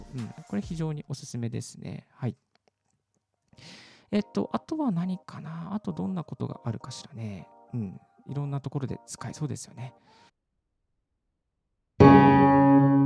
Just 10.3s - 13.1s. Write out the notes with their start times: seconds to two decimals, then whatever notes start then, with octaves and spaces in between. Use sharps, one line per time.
12.00 C#3 C#4